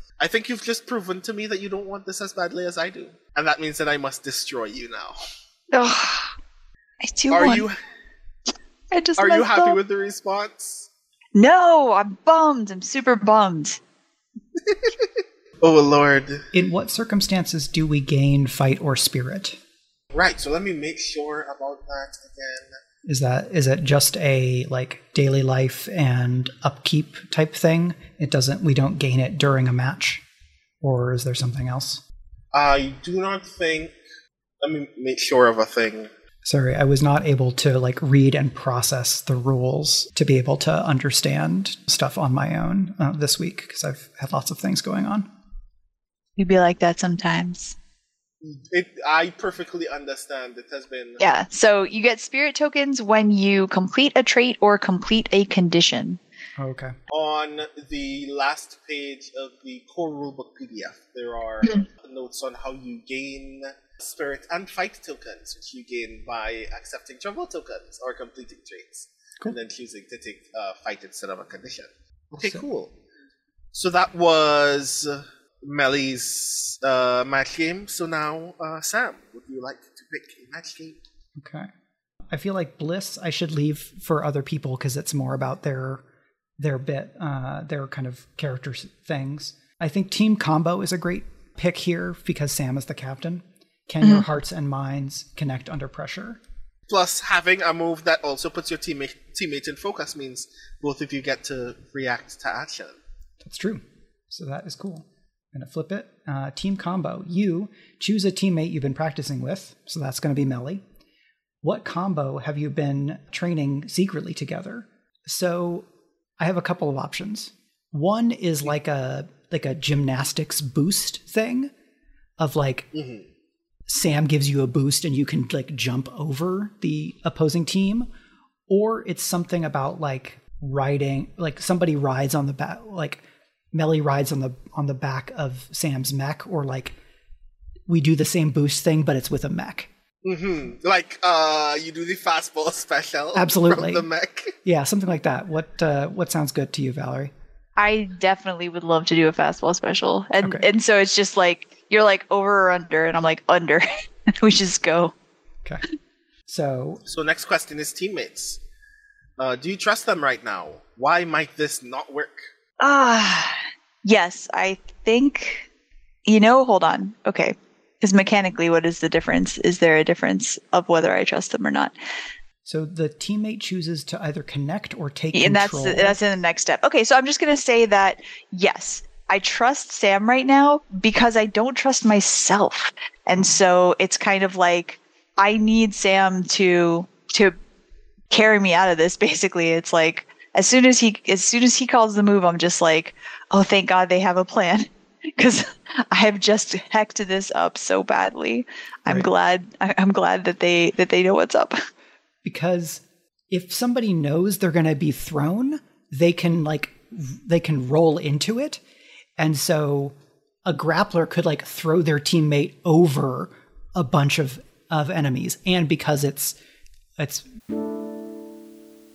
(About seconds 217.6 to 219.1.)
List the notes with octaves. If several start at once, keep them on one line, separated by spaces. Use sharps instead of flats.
A3 D4 E4 A4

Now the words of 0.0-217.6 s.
I think you've just proven to me that you don't want this as badly as I do, and that means that I must destroy you now. Ugh. I do Are want. you I just are you happy up. with the response? No, I'm bummed. I'm super bummed. Oh lord. In what circumstances do we gain fight or spirit? Right, so let me make sure about that again. Is that is it just a like daily life and upkeep type thing? It doesn't we don't gain it during a match, or is there something else? I do not think. Let me make sure of a thing. Sorry, I was not able to like read and process the rules to be able to understand stuff on my own uh, this week because I've had lots of things going on. You'd be like that sometimes. It, I perfectly understand. It has been. Yeah. So you get spirit tokens when you complete a trait or complete a condition. Okay. On the last page of the core rulebook PDF, there are notes on how you gain spirit and fight tokens, which you gain by accepting travel tokens or completing traits, Cool. and then choosing to take uh, fight instead of a condition. Okay, So- cool. So that was Meli's uh, match game. So now, uh, Sam, would you like to pick a match game? Okay. I feel like bliss I should leave for other people because it's more about their their bit, uh, their kind of character things. I think team combo is a great pick here because Sam is the captain. Can your hearts and minds connect under pressure? Plus, having a move that also puts your teammate teammate in focus means both of you get to react to action. That's true. So that is cool. I'm going to flip it. Uh, team combo. You choose a teammate you've been practicing with. So that's going to be Meli. What combo have you been training secretly together? So I have a couple of options. One is like a like a gymnastics boost thing of like Sam gives you a boost and you can like jump over the opposing team or it's something about like riding like somebody rides on the back like Meli rides on the on the back of Sam's mech or like we do the same boost thing but it's with a mech. hmm Like uh, you do the fastball special. Absolutely. From the mech. Yeah, something like that. What uh what sounds good to you, Valerie? I definitely would love to do a fastball special. And Okay. and so it's just like you're like over or under and I'm like under. we just go. Okay. So So next question is teammates. Uh, do you trust them right now? Why might this not work? Ah, yes, I think you know, hold on. Okay. Cuz mechanically what is the difference? Is there a difference of whether I trust them or not? so the teammate chooses to either connect or take and that's that's in the next step. Okay, so I'm just gonna say that yes, I trust Sam right now because I don't trust myself, and so it's kind of like I need Sam to to carry me out of this. Basically, it's like as soon as he as soon as he calls the move, I'm just like, oh, thank God they have a plan. Because I have just hecked this up so badly, I'm Right. glad. I, I'm glad that they that they know what's up. because if somebody knows they're going to be thrown, they can like they can roll into it. And so a grappler could like throw their teammate over a bunch of of enemies and because it's it's